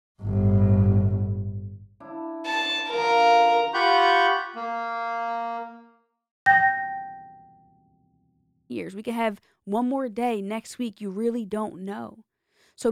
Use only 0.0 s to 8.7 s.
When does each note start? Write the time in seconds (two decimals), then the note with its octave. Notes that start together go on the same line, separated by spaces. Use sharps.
0.21 G1 A2
2.00 D4 E4
2.46 A5
2.90 D3 F3 F4 A#4
3.74 F4 G4 F#5 B5 C#6 G6
4.56 A#3
6.46 G5 G6 A#6